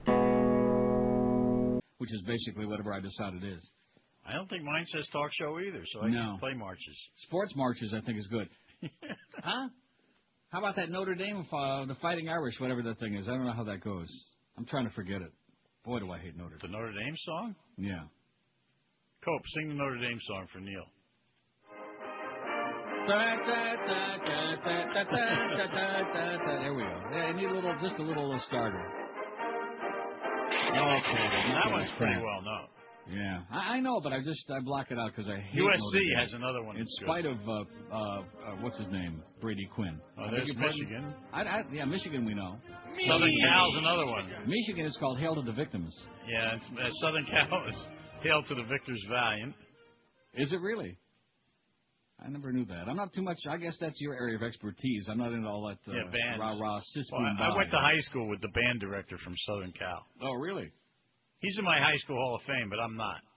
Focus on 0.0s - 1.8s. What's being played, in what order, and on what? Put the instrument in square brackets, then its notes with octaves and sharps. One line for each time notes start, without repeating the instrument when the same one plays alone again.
[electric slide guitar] B2 G#3 B3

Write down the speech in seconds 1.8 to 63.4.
which is basically whatever I decide it is. I don't think mine says talk show either, so I No. can play marches. Sports marches, I think, is good. huh? How about that Notre Dame, uh, the Fighting Irish, whatever that thing is? I don't know how that goes. I'm trying to forget it. Boy, do I hate Notre Dame. The Notre Dame song? Yeah. Cope, sing the Notre Dame song for Neil. There we go. Yeah, I need a little, just a little starter. Okay, That one's pretty well known. Yeah, I, I know, but I just I block it out because I hate USC has another one. In that's good. spite of uh, uh, uh, what's his name, Brady Quinn. Oh, I there's? Michigan. I, I, yeah, Michigan we know. Southern Cal's another one. Michigan is called Hail to the Victims. Yeah, it's, uh, Southern Cal is Hail to the victors valiant. Is it really? I never knew that. I'm not too much. I guess that's your area of expertise. I'm not into all that uh, Yeah, bands. rah rah Well, I, I went to high school with the band director from Southern Cal. Oh, really? He's in my high school Hall of Fame, but I'm not.